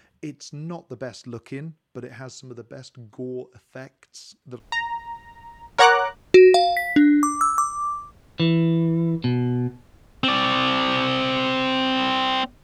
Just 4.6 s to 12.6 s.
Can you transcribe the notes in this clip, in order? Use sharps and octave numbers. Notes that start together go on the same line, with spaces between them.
A#5
A#4 C#5 F#5 A#5 D6 F#6
F#4
F5
B6
D4
D6
E6
D6
E3
B2
C4 D5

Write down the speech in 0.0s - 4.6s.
It's not the best looking, but it has some of the best gore effects that